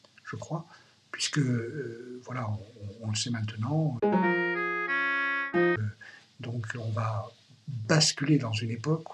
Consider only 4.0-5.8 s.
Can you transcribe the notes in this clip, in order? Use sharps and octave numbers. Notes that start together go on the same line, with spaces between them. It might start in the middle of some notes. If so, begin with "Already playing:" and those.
G#3
F#3
F3 A#4
G#4
C#4
F3 D#4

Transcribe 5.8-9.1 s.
euh, donc on va basculer dans une époque